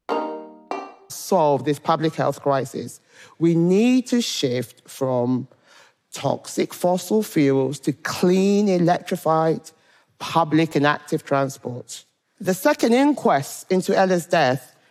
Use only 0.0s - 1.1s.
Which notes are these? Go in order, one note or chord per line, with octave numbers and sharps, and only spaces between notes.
G3 A#3 D#4
G4